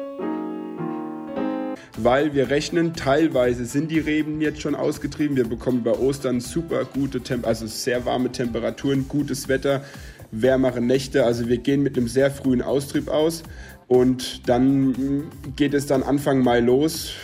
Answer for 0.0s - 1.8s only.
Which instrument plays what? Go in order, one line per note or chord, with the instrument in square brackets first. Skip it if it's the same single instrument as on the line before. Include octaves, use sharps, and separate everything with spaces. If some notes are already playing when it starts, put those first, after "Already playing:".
Already playing: [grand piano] C#4
[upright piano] F#3 A#3 D#4 G#4
D#3 A#3 F4
[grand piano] C#4
[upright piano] G#3 D#4 G#4 [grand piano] C4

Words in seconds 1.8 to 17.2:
weil wir rechnen, teilweise sind die Reben jetzt schon ausgetrieben. Wir bekommen bei Ostern super gute, Temp also sehr warme Temperaturen, gutes Wetter wärmere Nächte. Also wir gehen mit einem sehr frühen Austrieb aus. Und dann geht es dann Anfang Mai los.